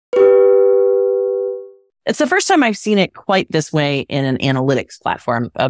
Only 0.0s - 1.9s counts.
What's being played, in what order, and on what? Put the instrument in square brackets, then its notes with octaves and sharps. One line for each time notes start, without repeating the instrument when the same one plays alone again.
[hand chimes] G4 B4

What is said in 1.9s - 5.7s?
it's the first time I've seen it quite this way in an analytics platform, a